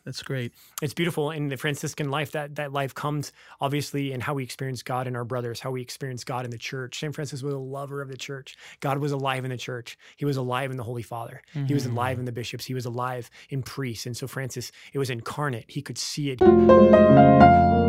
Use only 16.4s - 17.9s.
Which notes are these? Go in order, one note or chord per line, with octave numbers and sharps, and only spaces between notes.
F#4
F1 F4
C5
G#3
D#5
C#3
F5
F2 F5
A#3